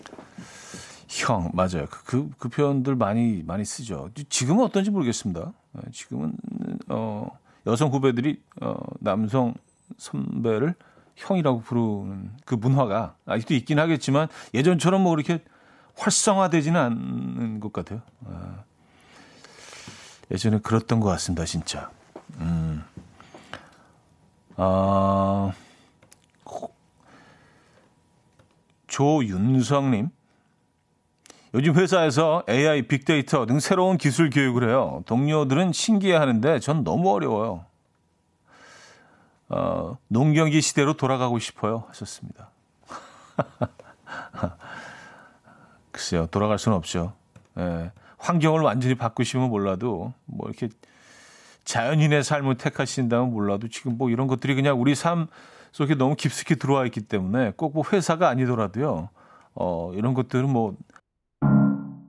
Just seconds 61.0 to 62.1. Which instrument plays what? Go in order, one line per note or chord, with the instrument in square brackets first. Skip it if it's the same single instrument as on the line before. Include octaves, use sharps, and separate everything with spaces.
[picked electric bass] C#3 F3 G#3 C#4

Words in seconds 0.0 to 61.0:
형 맞아요. 그, 그, 그 표현들 많이 많이 쓰죠. 지금은 어떤지 모르겠습니다. 어, 지금은 어 여성 후배들이 어 남성 선배를 형이라고 부르는 그 문화가 아직도 있긴 하겠지만 예전처럼 뭐 이렇게 활성화되지는 않는 것 같아요. 어. 예전에 그랬던 것 같습니다, 진짜. 음. 아, 조윤성님. 요즘 회사에서 AI, 빅데이터 등 새로운 기술 교육을 해요. 동료들은 신기해하는데 전 너무 어려워요. 어, 농경기 시대로 돌아가고 싶어요. 하셨습니다. 글쎄요, 돌아갈 수는 없죠. 예, 환경을 완전히 바꾸시면 몰라도 뭐 이렇게 자연인의 삶을 택하신다면 몰라도 지금 뭐 이런 것들이 그냥 우리 삶 속에 너무 깊숙이 들어와 있기 때문에 꼭 뭐 회사가 아니더라도요. 어, 이런 것들은 뭐